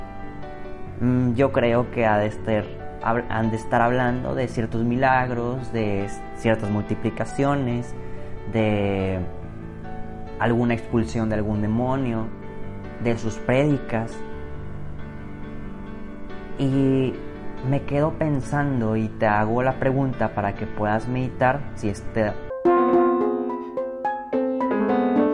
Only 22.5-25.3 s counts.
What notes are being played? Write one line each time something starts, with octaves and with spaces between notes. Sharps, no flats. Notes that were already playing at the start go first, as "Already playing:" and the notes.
Already playing: C5
C4 F4
B3
C4
F4
G#4
B5
C5
G#5
C4 A4
C4 B5
G#3
A3
B3 C5
A3 D4